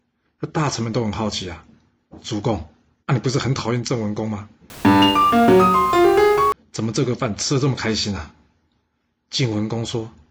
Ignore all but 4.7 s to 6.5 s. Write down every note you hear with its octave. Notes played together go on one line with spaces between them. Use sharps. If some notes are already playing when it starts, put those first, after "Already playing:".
G2
F7
D6
A#3
F#3
D#6
C6
F4
G4
G#4
C#6